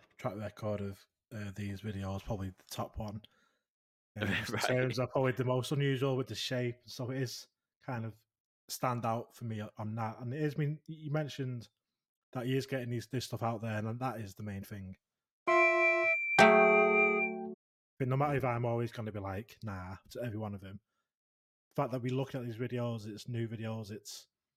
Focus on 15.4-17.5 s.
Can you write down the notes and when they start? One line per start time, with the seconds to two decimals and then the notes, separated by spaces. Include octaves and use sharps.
15.47 F4 E5 C6 D7
16.39 F#3 A3 G#4 G5